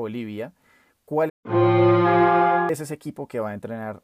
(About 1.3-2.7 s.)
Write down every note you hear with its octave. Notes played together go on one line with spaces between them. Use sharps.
A2 F3
G4 F5 G#5